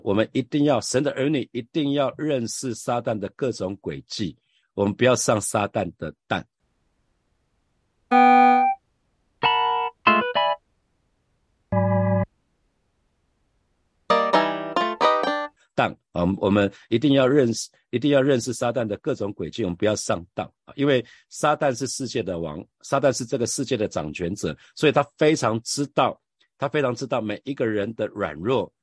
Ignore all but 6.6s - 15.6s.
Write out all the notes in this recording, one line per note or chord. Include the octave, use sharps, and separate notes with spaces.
B3 G5
A#4 F#5 A5 B5
G#3 A3 F4 E5 C6
B4
D5 E5 G#5 B5
G#2 F#3 D5 G#5 B5
G3 A#3 D5 D#5
E3 G3 D#4 E5 G#5
A3 F4
D#4 G4 B4 D#5
D4 G5